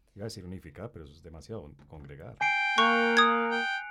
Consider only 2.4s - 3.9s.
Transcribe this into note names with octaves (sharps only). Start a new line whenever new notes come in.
G5 G#5 C7 D7
A#3 C#6 F#6 C#7 F7
D#6 G#6
G5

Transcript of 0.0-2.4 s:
Iba a decir unificar, pero eso es demasiado, congregar.